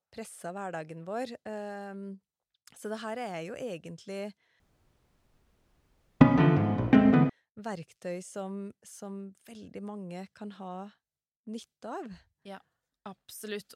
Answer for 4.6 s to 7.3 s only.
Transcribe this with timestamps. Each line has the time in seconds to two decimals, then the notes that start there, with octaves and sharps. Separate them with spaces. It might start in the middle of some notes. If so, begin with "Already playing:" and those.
6.21 B1 D#3 B3 C#4
6.37 D3 E3 F3
6.56 G#2
6.78 A#1
6.93 D#1 G#3 A3 C4
7.13 D3 E3 B3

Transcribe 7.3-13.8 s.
verktøy som, som veldig mange kan ha nytte av. Absolutt.